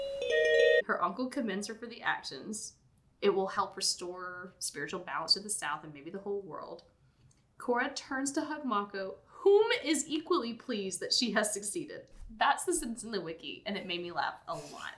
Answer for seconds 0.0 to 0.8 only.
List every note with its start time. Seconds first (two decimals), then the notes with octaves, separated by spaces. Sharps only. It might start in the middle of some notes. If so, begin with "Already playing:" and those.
Already playing: C#5
0.22 B4
0.30 A#4 D#5
0.45 A#4
0.54 C#5
0.59 B4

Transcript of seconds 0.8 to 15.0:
Her uncle commends her for the actions. It will help restore spiritual balance to the South and maybe the whole world. Korra turns to hug Mako, whom is equally pleased that she has succeeded. That's the sentence in the wiki, and it made me laugh a lot.